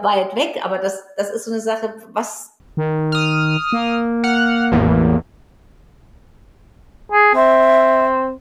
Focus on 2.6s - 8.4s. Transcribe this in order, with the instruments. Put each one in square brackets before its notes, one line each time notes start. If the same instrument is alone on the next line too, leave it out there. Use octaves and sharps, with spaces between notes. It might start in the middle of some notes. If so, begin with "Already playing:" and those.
[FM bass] D#3
[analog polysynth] D#6 F6
[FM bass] A#3
[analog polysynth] F#5 F6
A1 E2
[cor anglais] G#4
[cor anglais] C4 [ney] E5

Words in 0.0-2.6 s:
weit weg, aber das, das ist so eine Sache, was